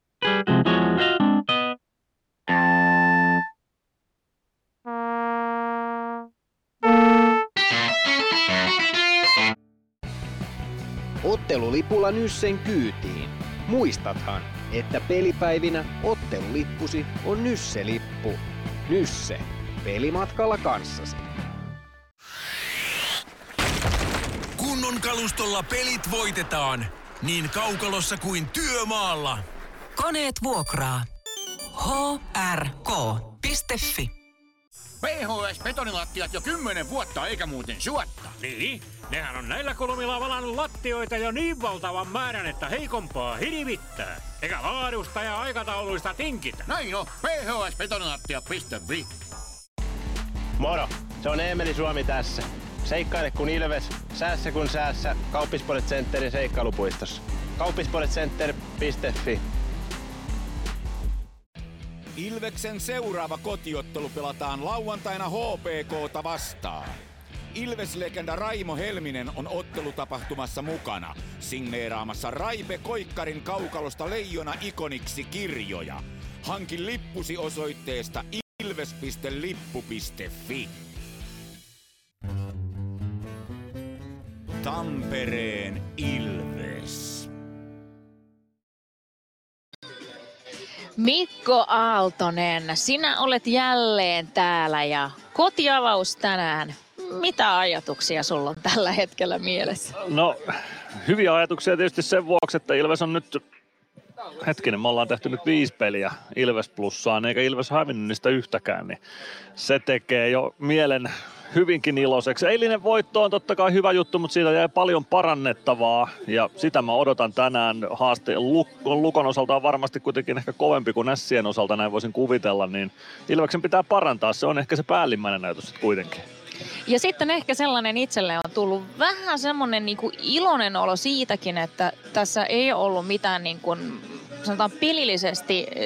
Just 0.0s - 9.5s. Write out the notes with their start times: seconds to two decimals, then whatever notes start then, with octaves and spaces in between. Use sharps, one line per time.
0.22 G3 G#4 B4
0.47 C3 F3 G#3 F#4
0.65 E2 E3 F3 G#3 F#4 C#5
0.97 F4 F#4 C5 D#5 F5
1.20 G#3 C4 D4
1.49 B3 D#5
2.49 F2 A5
4.88 A#3
6.84 A#3 A4
7.57 G4
7.70 A#2
7.88 E5
8.06 C#4
8.20 A4
8.32 E4
8.49 F#2
8.67 F#4
8.80 E4
8.94 F4
9.24 C5
9.37 A2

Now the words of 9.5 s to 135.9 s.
Ottelulipulla Nyssen kyytiin. Muistathan, että pelipäivinä ottelulippusi on Nysse-lippu. Nysse. Pelimatkalla kanssasi. Kunnon kalustolla pelit voitetaan. Niin kaukalossa kuin työmaalla. Koneet vuokraa. hrk.fi PHS-betonilattiat jo kymmenen vuotta eikä muuten suotta. Niin, nehän on näillä kolmilla valannut lattioita jo niin valtavan määrän, että heikompaa hirvittää. Eikä laadusta ja aikatauluista tinkitä. Näin on, phsbetonilattia.fi Moro, se on Eemeli Suomi tässä. Seikkaile kun ilves, säässä kun säässä. Kauppispoilet Centerin seikkailupuistossa. Kauppispoiletcenter.fi Ilveksen seuraava kotiottelu pelataan lauantaina HPKta vastaan. Ilves-legenda Raimo Helminen on ottelutapahtumassa mukana, signeeraamassa Raipe Koikkarin kaukalosta Leijona ikoniksi kirjoja. Hankin lippusi osoitteesta ilves.lippu.fi. Tampereen Ilves. Mikko Aaltonen, sinä olet jälleen täällä ja kotiavaus tänään. Mitä ajatuksia sulla on tällä hetkellä mielessä? No, hyviä ajatuksia tietysti sen vuoksi, että Ilves on nyt hetkinen, me ollaan tehty nyt viisi peliä Ilves plussaan, eikä Ilves hävinnyt niistä yhtäkään, niin se tekee jo mielen hyvinkin iloiseksi. Eilinen voitto on totta kai hyvä juttu, mutta siitä jäi paljon parannettavaa ja sitä mä odotan tänään haasteen. Lukon osalta on varmasti kuitenkin ehkä kovempi kuin Nässien osalta, näin voisin kuvitella, niin Ilveksen pitää parantaa. Se on ehkä se päällimmäinen näytös kuitenkin. Ja sitten ehkä sellainen itselle on tullut vähän semmoinen niin kuin iloinen olo siitäkin, että tässä ei ollut mitään niin kuin sanotaan pelillisesti